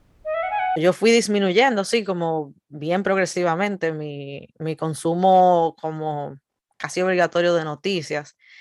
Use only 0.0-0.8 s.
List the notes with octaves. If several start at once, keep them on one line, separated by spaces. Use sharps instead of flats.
D#5
E5
F#5
G#5
F#5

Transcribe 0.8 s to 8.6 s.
Yo fui disminuyendo, sí, como bien progresivamente mi, mi consumo como casi obligatorio de noticias